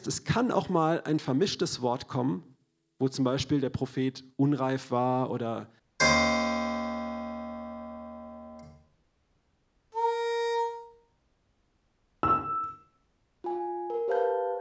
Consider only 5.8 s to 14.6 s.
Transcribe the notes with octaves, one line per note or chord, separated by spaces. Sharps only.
D#2 C#4 C5
A#4
E6
F4 G#5
A#4
G4 B4 C5 F5 A5 G6